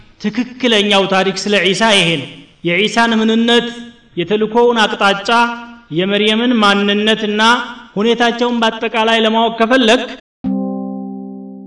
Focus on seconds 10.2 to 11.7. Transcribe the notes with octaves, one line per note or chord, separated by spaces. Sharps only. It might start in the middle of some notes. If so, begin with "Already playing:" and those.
G3 C4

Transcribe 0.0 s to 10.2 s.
ትክክለኛው ታሪክ ስለ ዒሳ ይሄ ነው። የዒሳን ምንነት የተልኮውን አቅጣጫ የመርየምን ማንነትና ሁኔታቸውን በአጠቃላይ ለማወቅ ከፈለግ